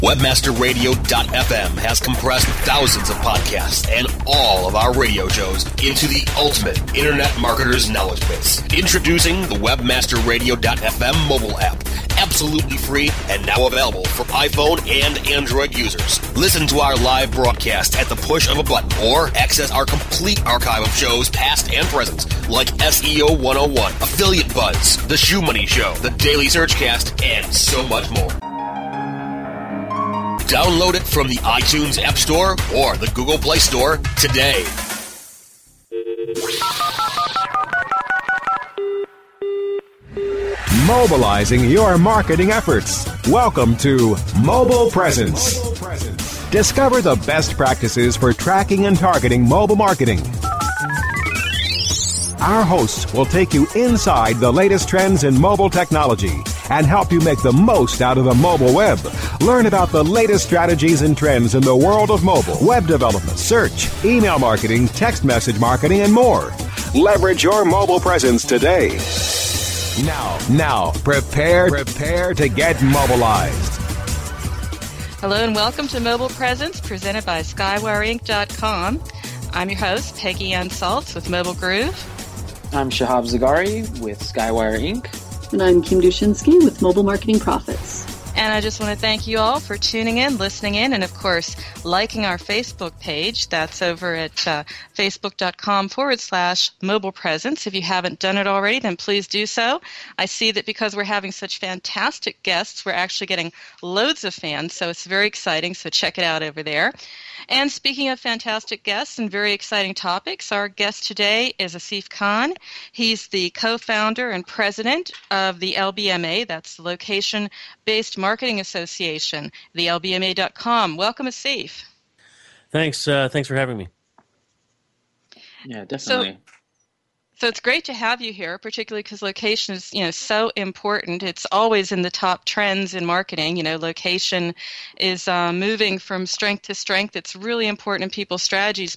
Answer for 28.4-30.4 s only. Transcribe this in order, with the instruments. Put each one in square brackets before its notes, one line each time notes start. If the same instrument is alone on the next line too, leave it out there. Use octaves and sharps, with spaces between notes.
[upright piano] C#2 A#5
G#5
C#2
G5
C#3 G#5
C#2
A#1
G#2
C6
G#2 C#6
A#5